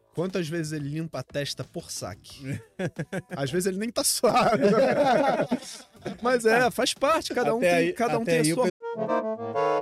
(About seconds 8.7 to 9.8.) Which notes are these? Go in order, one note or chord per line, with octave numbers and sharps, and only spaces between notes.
A#4
C#3 F3 A3
A#3 D#4 E4 C5 D5
A3
A2 A#3
D#3 A4 B4 C#5 F5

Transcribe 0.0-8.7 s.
Quantas vezes ele limpa a testa por saque? Às vezes ele nem tá suave. Mas é, faz parte, cada um tem, aí, cada um tem a sua rotina.